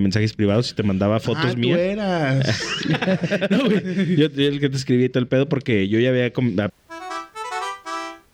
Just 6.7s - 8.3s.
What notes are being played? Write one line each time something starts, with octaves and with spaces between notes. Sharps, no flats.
E4
F#4
E4 G4
A4
B4
F#4 A4
G4 B4
E4 G4